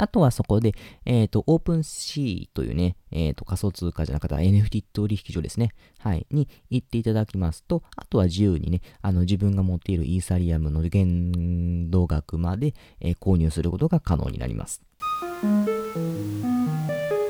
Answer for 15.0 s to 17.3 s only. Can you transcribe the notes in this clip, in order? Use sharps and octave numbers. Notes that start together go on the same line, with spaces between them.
D#6
F4
G#3
A4
E3
G#2
B3
D#3
D5
G#4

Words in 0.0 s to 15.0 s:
あとはそこで、えっ、ー、と、オープンシーというね、えっ、ー、と、仮想通貨じゃなかった NFT 取引所ですね。はい。に行っていただきますと、あとは自由にね、あの、自分が持っているイーサリアムの限度額まで、えー、購入することが可能になります。